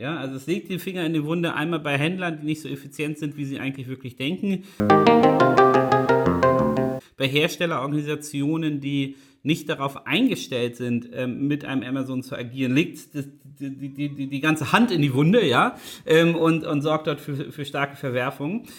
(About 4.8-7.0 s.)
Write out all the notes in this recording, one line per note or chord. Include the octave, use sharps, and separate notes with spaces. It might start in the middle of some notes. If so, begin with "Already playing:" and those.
Already playing: G#2
D#3 G4
D#3 A#3
D#3 C4
C3 F4
C3 G4
C3 G#4
C3 G#4
C3 A#4
F2
C3 C5
D2
C3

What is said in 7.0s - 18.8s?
bei Herstellerorganisationen, die nicht darauf eingestellt sind, ähm, mit einem Amazon zu agieren, legt das, die, die, die, die ganze Hand in die Wunde, ja, ähm, und, und sorgt dort für, für starke Verwerfungen.